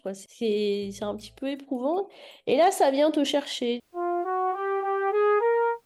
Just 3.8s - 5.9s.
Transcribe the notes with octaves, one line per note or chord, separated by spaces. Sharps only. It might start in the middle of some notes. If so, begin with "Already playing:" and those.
F4
F#4
G4
G4
G#4
A#4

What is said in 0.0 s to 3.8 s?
quoi. C'est un petit peu éprouvant. Et là, ça vient te chercher.